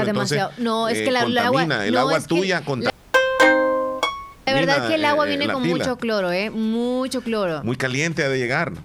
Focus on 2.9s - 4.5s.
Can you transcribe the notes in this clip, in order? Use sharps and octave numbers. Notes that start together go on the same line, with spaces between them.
C5
C4 D#4 C5
C#6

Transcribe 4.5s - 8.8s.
La verdad es que el agua viene con mucho cloro, ¿eh? Mucho cloro. Muy caliente ha de llegar.